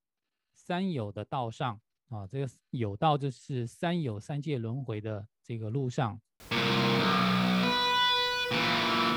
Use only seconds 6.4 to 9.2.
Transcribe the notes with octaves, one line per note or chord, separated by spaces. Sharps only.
C2 A#2
B1
B4
A#2 E3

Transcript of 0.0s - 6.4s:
三有的道上啊，这个有道就是三有三界轮回的这个路上，